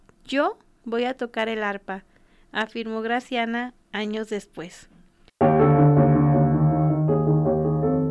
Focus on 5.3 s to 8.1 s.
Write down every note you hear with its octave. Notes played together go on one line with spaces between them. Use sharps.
D#2 G4
D3 A4
D3
D#2
D3
D#2
D#3
D#3
D#3
D#2 G#4
D#3 G#4
D#2 G4
D#3 G#4
F2 A4